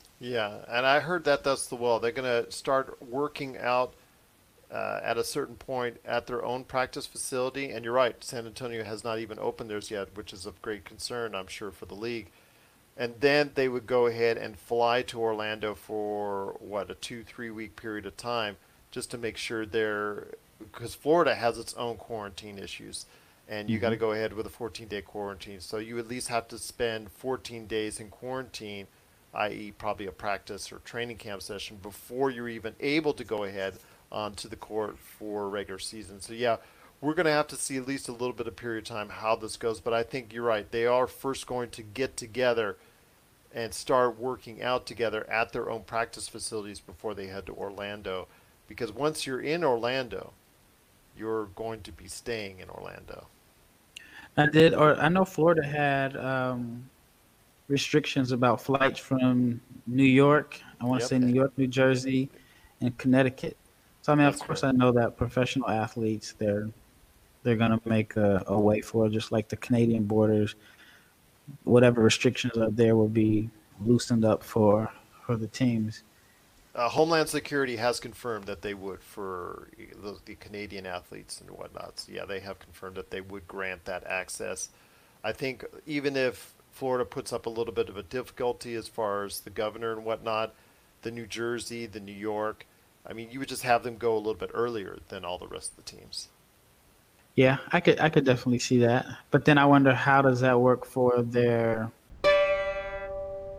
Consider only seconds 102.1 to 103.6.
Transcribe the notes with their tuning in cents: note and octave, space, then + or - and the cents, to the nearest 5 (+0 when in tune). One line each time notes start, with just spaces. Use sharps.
G3 +10 D5 -20